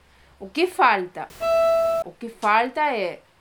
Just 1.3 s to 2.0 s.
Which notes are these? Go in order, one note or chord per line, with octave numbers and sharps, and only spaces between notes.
E5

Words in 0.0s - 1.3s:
O que falta?